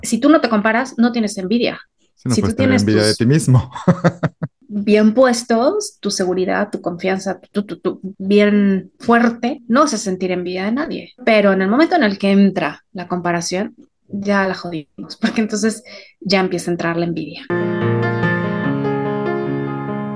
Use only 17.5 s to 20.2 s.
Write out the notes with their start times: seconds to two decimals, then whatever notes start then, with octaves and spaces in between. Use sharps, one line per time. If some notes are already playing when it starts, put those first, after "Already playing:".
Already playing: A#2 F3 G#3 F4
17.60 G#3
17.81 A#2
18.02 F4
18.23 F3
18.44 G#3
18.64 C#3
18.84 G#4
19.05 G#3
19.26 F4
19.46 C#3
19.67 G#4
19.88 G#3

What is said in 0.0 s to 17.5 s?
si tú no te comparas, no tienes envidia. sí, no si tú tienes envidia de ti mismo. Bien puestos, tu seguridad, tu confianza, tu, tu- tu- bien fuerte, no a sentir envidia de nadie. Pero en el momento en el que entra la comparación, ya la jodimos, porque entonces ya empieza a entrar la envidia.